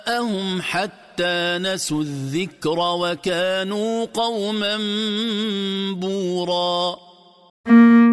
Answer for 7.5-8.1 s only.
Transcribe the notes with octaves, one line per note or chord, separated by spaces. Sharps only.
A#3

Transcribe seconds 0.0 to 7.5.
حتى نسوا الذكر وكانوا قوما بورا.